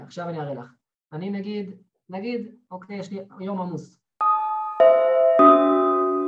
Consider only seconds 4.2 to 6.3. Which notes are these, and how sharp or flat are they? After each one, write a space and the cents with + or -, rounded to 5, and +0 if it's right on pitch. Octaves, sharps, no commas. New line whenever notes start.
A5 -35 D#6 +0
C5 -10 E5 +0
D4 -35 F#4 +0 D#6 +0